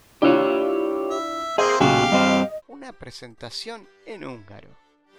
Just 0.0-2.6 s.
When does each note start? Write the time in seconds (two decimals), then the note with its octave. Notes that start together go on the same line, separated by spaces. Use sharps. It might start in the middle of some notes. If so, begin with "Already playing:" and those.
0.22 D4 E4 F4 G4 C#5
1.10 E5
1.58 A#3 C4 G#4 C5 E5
1.80 B1 A#2 C#3 F#4 G4 F5 G#5
2.12 G2 C4 D#5